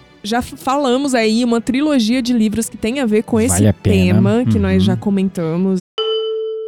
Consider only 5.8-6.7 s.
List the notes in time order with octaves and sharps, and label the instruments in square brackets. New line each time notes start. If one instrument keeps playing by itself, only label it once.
[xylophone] A4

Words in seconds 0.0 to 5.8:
já falamos aí uma trilogia de livros que tem a ver com esse Vale tema que Uhum. nós já comentamos.